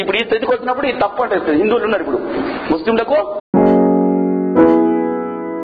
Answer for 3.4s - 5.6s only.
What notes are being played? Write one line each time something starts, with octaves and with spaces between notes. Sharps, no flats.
F#3 A#3 C#4 G#4 D#5
B3 E4 G#4 B4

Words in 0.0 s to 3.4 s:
ఇప్పుడు ఈ స్థితికి వచ్చినప్పుడు ఇది తప్పు అంటే హిందువులు ఉన్నారు ఇప్పుడు. ముస్లింలకు